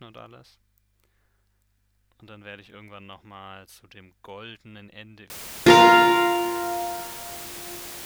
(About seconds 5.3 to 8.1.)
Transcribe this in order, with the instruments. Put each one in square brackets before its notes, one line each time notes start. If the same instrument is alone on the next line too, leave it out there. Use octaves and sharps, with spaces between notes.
[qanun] F4 A#4 F5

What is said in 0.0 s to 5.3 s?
und alles. Und dann werde ich irgendwann nochmal zu dem goldenen Ende,